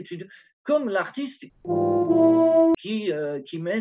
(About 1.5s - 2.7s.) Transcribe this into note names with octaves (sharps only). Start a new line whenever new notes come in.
G#2 E3 G3 F4
A#2 G3 E4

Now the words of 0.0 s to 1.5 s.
tu comme l'artiste